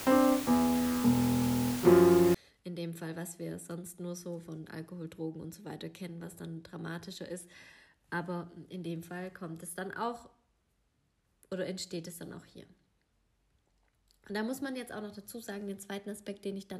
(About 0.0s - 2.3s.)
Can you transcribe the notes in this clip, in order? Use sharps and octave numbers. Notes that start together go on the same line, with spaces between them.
C4 D4
E2
E1
F#2 F3 F#3